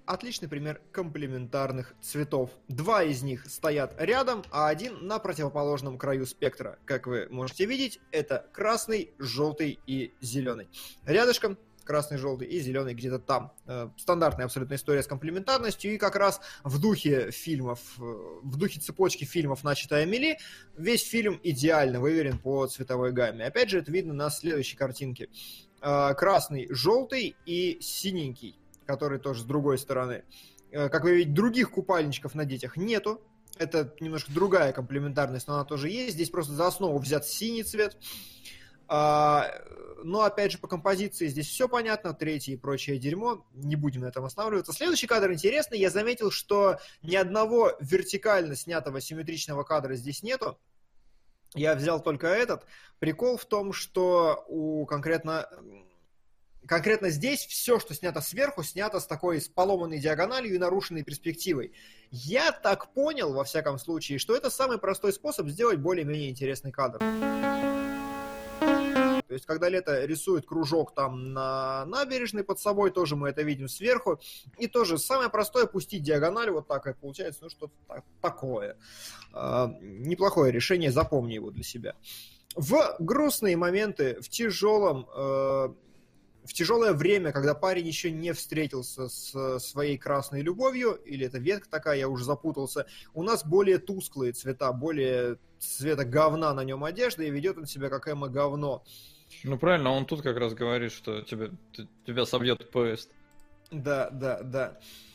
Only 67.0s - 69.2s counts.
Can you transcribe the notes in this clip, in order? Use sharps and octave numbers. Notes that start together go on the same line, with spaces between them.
A3
C#4
C#4
C#4
D#4
C#4
C4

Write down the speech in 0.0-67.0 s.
отличный пример комплементарных цветов. Два из них стоят рядом, а один на противоположном краю спектра. Как вы можете видеть, это красный, желтый и зеленый. Рядышком красный, желтый и зеленый где-то там. Э, Стандартная абсолютно история с комплементарностью, и как раз в духе фильмов, э, в духе цепочки фильмов, начатая Мели, весь фильм идеально выверен по цветовой гамме. Опять же, это видно на следующей картинке. Э, Красный, желтый и синенький, который тоже с другой стороны. Э, Как вы видите, других купальничков на детях нету. Это немножко другая комплементарность, но она тоже есть. Здесь просто за основу взят синий цвет. А, но опять же по композиции здесь все понятно, третье и прочее дерьмо, не будем на этом останавливаться. Следующий кадр интересный, я заметил, что ни одного вертикально снятого симметричного кадра здесь нету. Я взял только этот. Прикол в том, что у конкретно конкретно здесь все, что снято сверху, снято с такой с поломанной диагональю и нарушенной перспективой. Я так понял, во всяком случае, что это самый простой способ сделать более-менее интересный кадр.